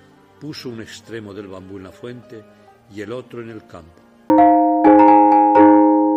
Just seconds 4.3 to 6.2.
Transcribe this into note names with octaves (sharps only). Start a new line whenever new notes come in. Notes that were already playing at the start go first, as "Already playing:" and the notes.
Already playing: D#4 C5 A#5
F5
D#4 G#4 C5 G#5
A#5
G#5
G#5
D#4 G#4 C5 A#5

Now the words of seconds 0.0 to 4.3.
puso un extremo del bambú en la fuente y el otro en el campo.